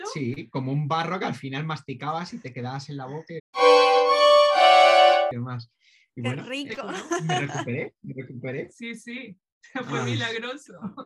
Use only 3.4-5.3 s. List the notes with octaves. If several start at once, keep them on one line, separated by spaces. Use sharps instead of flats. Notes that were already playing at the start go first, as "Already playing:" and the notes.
D4 B4 C5 G5 C6 C#6
D5 C#6
F4 C#5 D5 E5 F#5 G5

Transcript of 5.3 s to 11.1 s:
demás. Y Qué bueno, rico. me recuperé, me recuperé. Sí, sí, fue Ah. milagroso.